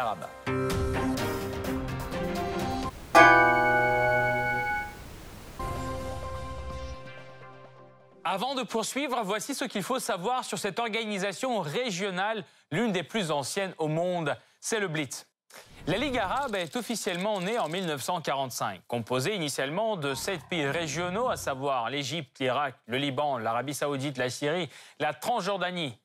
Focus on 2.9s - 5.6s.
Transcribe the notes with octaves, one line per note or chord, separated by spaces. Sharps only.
B2 E4 F4 G4 G#5 F#6 C#7